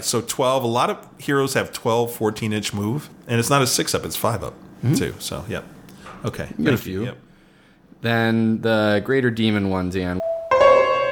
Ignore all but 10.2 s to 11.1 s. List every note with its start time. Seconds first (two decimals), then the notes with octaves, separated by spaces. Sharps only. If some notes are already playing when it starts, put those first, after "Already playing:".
Already playing: E5
10.51 C5
10.61 C#5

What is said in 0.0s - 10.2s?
So 12, a lot of heroes have 12, 14 inch move, and it's not a 6 up, it's 5 up, too. So, yep. Okay. Mm-hmm. got a you. few. Yep. Then the greater demon one, Dan.